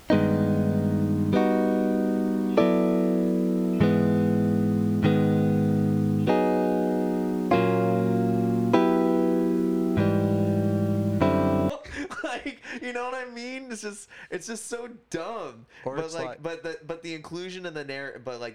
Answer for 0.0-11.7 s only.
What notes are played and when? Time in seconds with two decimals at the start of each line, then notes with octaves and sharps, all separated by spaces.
0.10 G2 D#3 G#3 B3 D#4
1.33 G3 B3 D#4 F#4
2.57 F#3 B3 E4 A4 D5
3.80 G#2 E3 G#3 B3
5.03 G#2 D#3 G#3 B3
6.27 F#3 B3 D#4 G#4
7.51 A#2 F#3 A#3 C#4 F4
8.74 F#3 B3 E4 G4 B4
9.97 G#2 E3 G3
11.21 F#2 D3 G3 C4 E4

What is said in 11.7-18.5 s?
Like you know what i mean? It's just it's just so dumb. Or but it's like, like- but the but the inclusion and the narrative but like